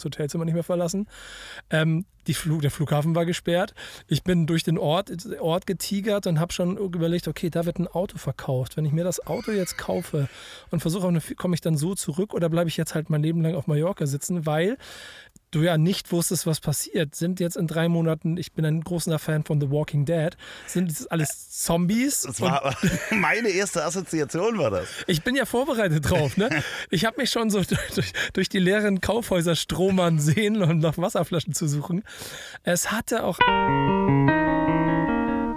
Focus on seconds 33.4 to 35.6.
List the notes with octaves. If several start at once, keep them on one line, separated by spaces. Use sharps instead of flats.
B4
G3 A#4
C#3
G3
C#3
E3 D#4
C#4
E3
C#4
A#3
C#4